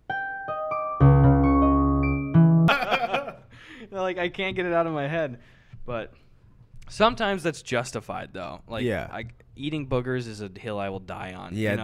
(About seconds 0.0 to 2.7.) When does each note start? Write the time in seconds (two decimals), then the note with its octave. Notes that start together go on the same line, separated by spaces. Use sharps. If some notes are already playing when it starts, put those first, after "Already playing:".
0.09 G5
0.48 D#5
0.71 D6
1.00 C#2
1.24 C#3
1.43 C#6
1.62 D#5
2.03 D7
2.34 E3